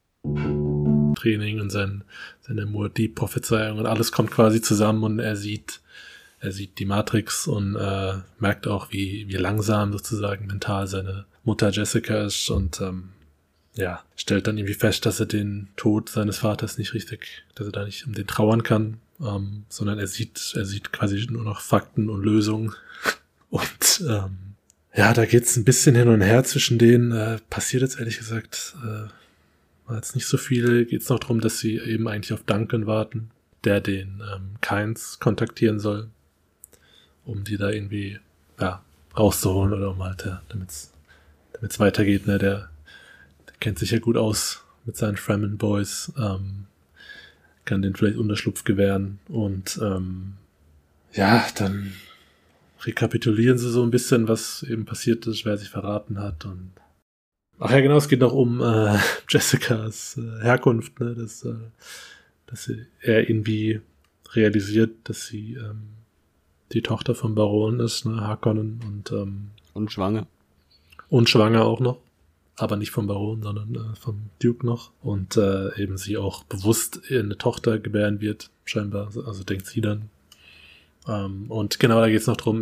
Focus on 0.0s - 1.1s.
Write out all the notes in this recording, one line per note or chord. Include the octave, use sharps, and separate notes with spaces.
D2
D2
D3
A3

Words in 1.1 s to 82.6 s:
Training und sein, seine Muad'Dib Prophezeiung und alles kommt quasi zusammen und er sieht, er sieht die Matrix und äh, merkt auch, wie, wie langsam sozusagen mental seine Mutter Jessica ist und ähm, ja, stellt dann irgendwie fest, dass er den Tod seines Vaters nicht richtig, dass er da nicht um den trauern kann, ähm, sondern er sieht, er sieht quasi nur noch Fakten und Lösungen. Und ähm, ja, da geht's ein bisschen hin und her zwischen denen. Äh, passiert jetzt ehrlich gesagt äh, war jetzt nicht so viel. Geht's noch darum, dass sie eben eigentlich auf Duncan warten, der den ähm, Keins kontaktieren soll, um die da irgendwie ja, rauszuholen oder um halt, ja, damit's damit's weitergeht. Ne? Der, der kennt sich ja gut aus mit seinen Fremen Boys, ähm, kann den vielleicht Unterschlupf gewähren und ähm, ja, dann rekapitulieren sie so ein bisschen, was eben passiert ist, wer sich verraten hat und ach ja genau, es geht noch um äh, Jessicas äh, Herkunft, ne, dass, äh, dass sie, er irgendwie realisiert, dass sie ähm, die Tochter vom Baron ist, ne, Harkonnen und ähm, Und schwanger. und schwanger auch noch, aber nicht vom Baron, sondern äh, vom Duke noch und äh, eben sie auch bewusst eine Tochter gebären wird, scheinbar, also denkt sie dann Ähm, und genau, da geht's noch drum,